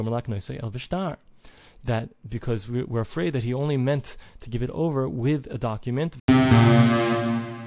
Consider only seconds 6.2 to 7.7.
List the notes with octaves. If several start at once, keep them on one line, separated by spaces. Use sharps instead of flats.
C3
A#2